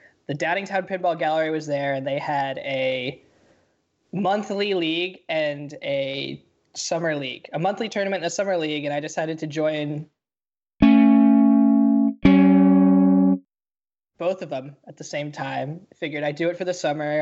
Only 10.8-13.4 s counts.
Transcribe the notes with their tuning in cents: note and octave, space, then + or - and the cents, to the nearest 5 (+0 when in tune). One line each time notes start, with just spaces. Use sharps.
A3 +20 C#4 +0
G3 -45 C#4 -5